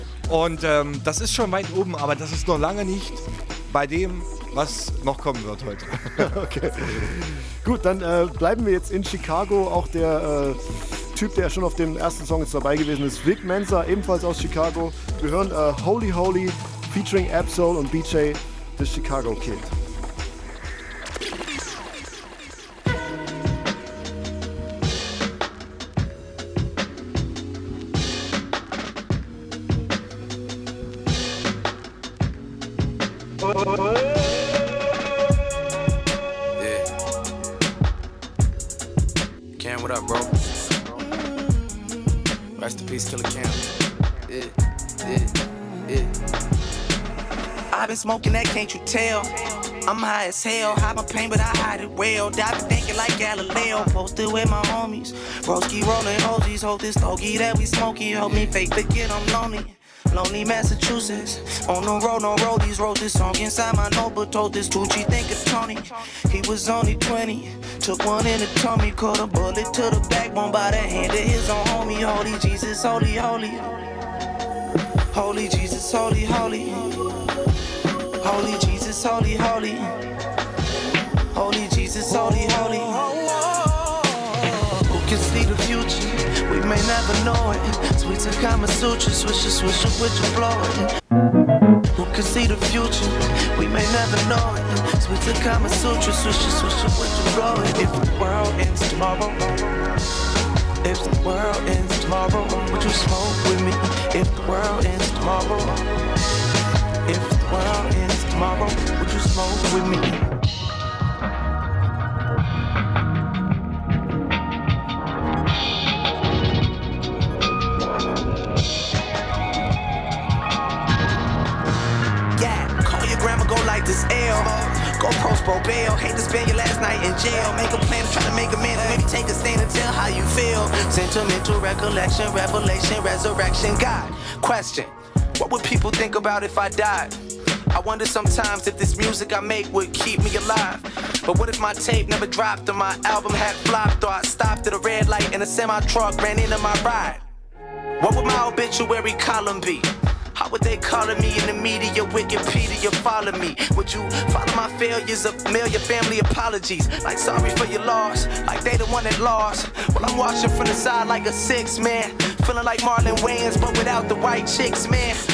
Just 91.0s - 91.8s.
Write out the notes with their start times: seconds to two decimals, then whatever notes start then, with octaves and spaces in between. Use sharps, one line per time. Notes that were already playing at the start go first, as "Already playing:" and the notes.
91.11 A#2 B3
91.32 A#2 F#3 B3 D#4
91.46 B2 D3 E5
91.62 A2 G#3 A3 G#4 C5 B5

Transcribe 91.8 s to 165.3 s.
Who can see the future? We may never know it. Sweet to Kama Sutra, swish it, swish it, with your blow it. If the world ends tomorrow. If the world ends tomorrow, would you smoke with me? If the world ends tomorrow, if the world ends tomorrow, would you smoke with me? Yeah, call your grandma, go light this L. Go post bail, hate to spend your last night in jail. Make a plan try to make a man, maybe take a stand and tell how you feel. Sentimental recollection, revelation, resurrection. God, question. What would people think about if I died? I wonder sometimes if this music I make would keep me alive. But what if my tape never dropped or my album had flopped or I stopped at a red light and a semi truck ran into my ride? What would my obituary column be? How would they calling me in the media, Wikipedia, follow me? Would you follow my failures of mail your family apologies? Like sorry for your loss, like they the one that lost. Well, I'm watching from the side like a six man. Feeling like Marlon Wayans, but without the white chicks, man.